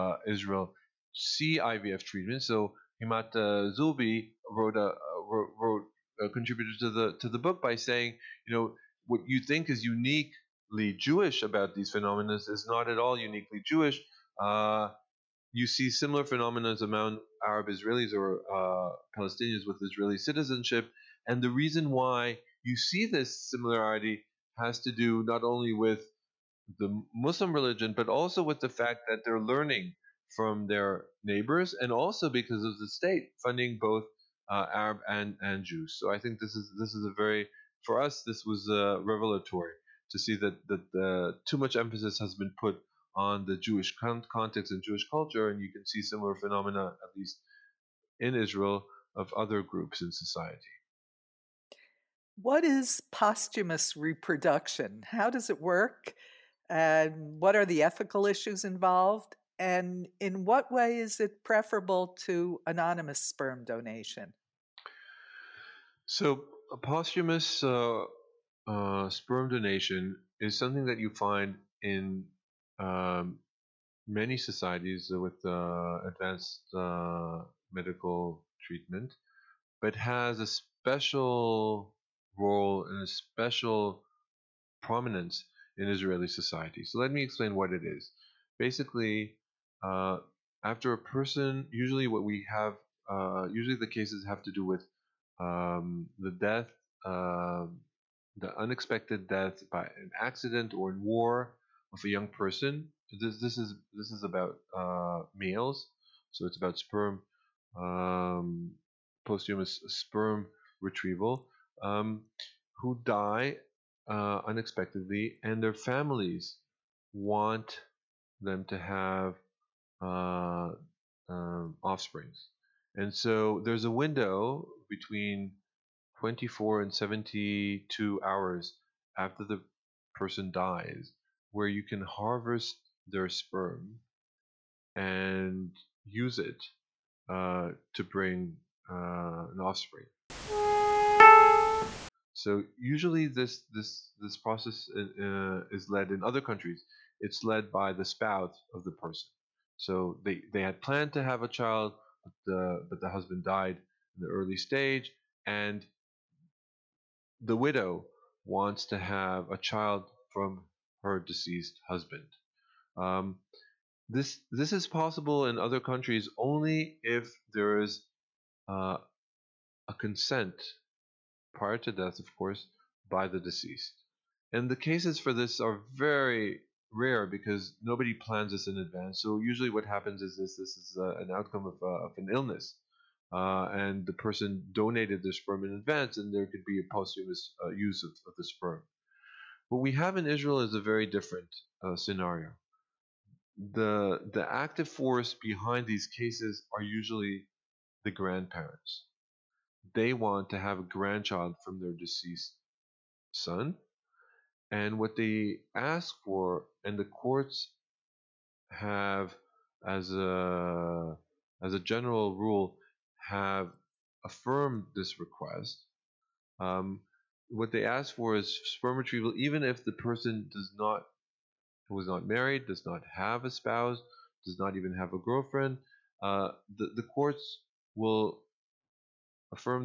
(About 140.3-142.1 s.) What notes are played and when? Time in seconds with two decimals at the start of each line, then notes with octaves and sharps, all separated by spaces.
140.50 G#4
141.20 A4